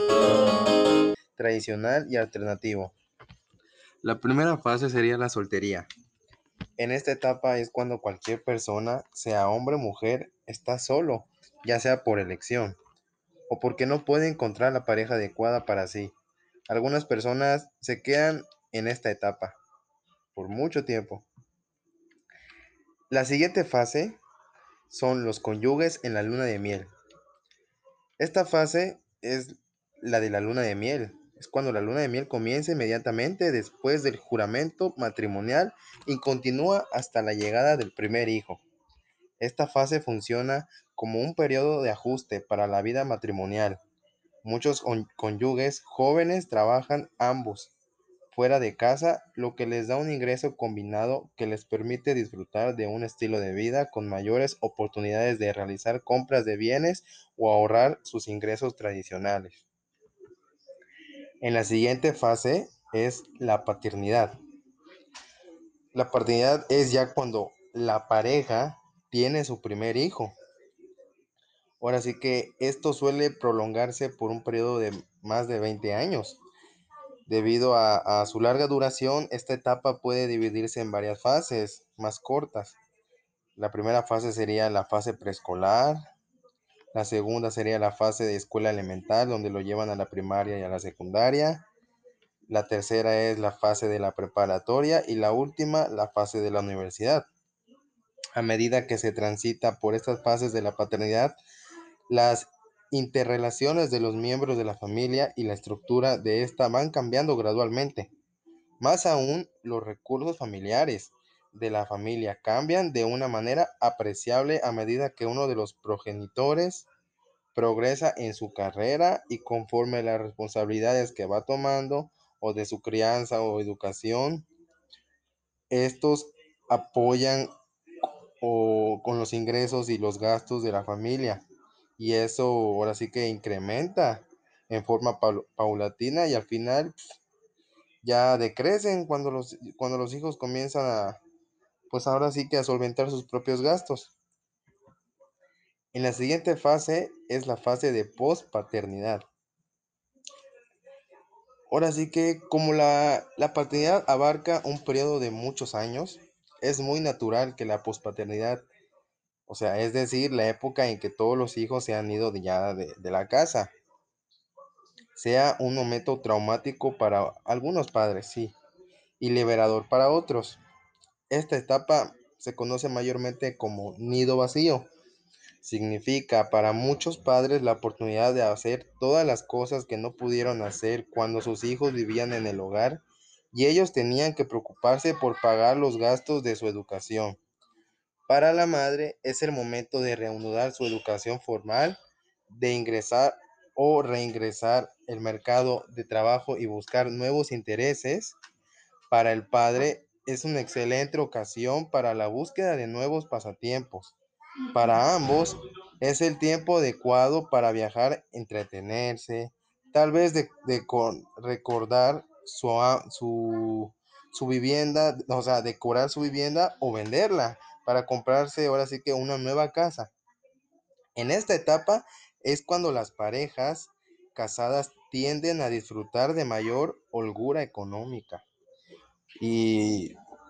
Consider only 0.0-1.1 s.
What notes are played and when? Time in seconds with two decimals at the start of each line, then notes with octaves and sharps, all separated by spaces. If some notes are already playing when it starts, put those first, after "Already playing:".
Already playing: G#3
0.09 A2 C#4 E4
0.21 C4 D#4
0.27 A2
0.34 C4
0.47 G#3 C#4
0.66 G#3 C4 D#4
0.85 D#3 C4 D#4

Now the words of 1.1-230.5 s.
tradicional y alternativo. La primera fase sería la soltería. En esta etapa es cuando cualquier persona, sea hombre o mujer, está solo, ya sea por elección o porque no puede encontrar la pareja adecuada para sí. Algunas personas se quedan en esta etapa por mucho tiempo. La siguiente fase son los cónyuges en la luna de miel. Esta fase es la de la luna de miel. Es cuando la luna de miel comienza inmediatamente después del juramento matrimonial y continúa hasta la llegada del primer hijo. Esta fase funciona como un periodo de ajuste para la vida matrimonial. Muchos cónyuges jóvenes trabajan ambos fuera de casa, lo que les da un ingreso combinado que les permite disfrutar de un estilo de vida con mayores oportunidades de realizar compras de bienes o ahorrar sus ingresos tradicionales. En la siguiente fase es la paternidad. La paternidad es ya cuando la pareja tiene su primer hijo. Ahora sí que esto suele prolongarse por un periodo de más de 20 años. Debido a, su larga duración, esta etapa puede dividirse en varias fases más cortas. La primera fase sería la fase preescolar, la segunda sería la fase de escuela elemental, donde lo llevan a la primaria y a la secundaria. La tercera es la fase de la preparatoria y la última, la fase de la universidad. A medida que se transita por estas fases de la paternidad, las interrelaciones de los miembros de la familia y la estructura de esta van cambiando gradualmente. Más aún, los recursos familiares de la familia cambian de una manera apreciable a medida que uno de los progenitores progresa en su carrera y conforme las responsabilidades que va tomando o de su crianza o educación, estos apoyan o con los ingresos y los gastos de la familia y eso ahora sí que incrementa en forma paulatina y al final pues, ya decrecen cuando los, cuando los hijos comienzan a, pues ahora sí que a solventar sus propios gastos. En la siguiente fase es la fase de post-paternidad. Ahora sí que como la, la paternidad abarca un periodo de muchos años, es muy natural que la pospaternidad o sea, es decir, la época en que todos los hijos se han ido ya de, de la casa. Sea un momento traumático para algunos padres, sí, y liberador para otros. Esta etapa se conoce mayormente como nido vacío. Significa para muchos padres la oportunidad de hacer todas las cosas que no pudieron hacer cuando sus hijos vivían en el hogar y ellos tenían que preocuparse por pagar los gastos de su educación. Para la madre es el momento de reanudar su educación formal, de ingresar o reingresar el mercado de trabajo y buscar nuevos intereses. Para el padre es una excelente ocasión para la búsqueda de nuevos pasatiempos. Para ambos es el tiempo adecuado para viajar, entretenerse, tal vez de, recordar su, su, su vivienda, o sea, decorar su vivienda o venderla para comprarse ahora sí que una nueva casa. En esta etapa es cuando las parejas casadas tienden a disfrutar de mayor holgura económica. Y